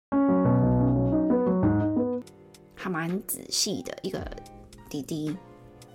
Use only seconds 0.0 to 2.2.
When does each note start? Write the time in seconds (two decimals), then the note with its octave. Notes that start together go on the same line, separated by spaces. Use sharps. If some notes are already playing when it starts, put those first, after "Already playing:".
0.12 C#4
0.28 F#3
0.45 B2
0.63 B1
0.79 C#4
0.96 F#3
1.12 D#4
1.30 B3
1.46 F#3
1.63 G#2
1.80 D#4
1.96 B3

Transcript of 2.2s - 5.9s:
还蛮仔细的一个。滴滴，